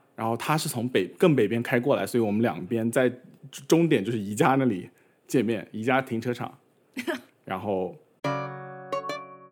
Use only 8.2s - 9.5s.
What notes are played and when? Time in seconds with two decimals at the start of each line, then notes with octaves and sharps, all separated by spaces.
8.24 C#3 F#3 D5
8.92 C#5
9.09 D5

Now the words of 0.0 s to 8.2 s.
然后他是从北更北边开过来，所以我们两边在终点就是宜家那里见面，宜家停车场。然后，